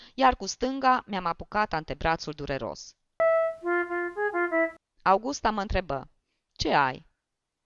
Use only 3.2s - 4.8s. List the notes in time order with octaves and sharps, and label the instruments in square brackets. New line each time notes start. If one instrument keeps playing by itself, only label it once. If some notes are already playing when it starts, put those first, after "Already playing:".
Already playing: [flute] E5
F4
F4
G#4
F4
E4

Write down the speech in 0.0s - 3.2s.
iar cu stânga mi-am apucat antebrațul dureros.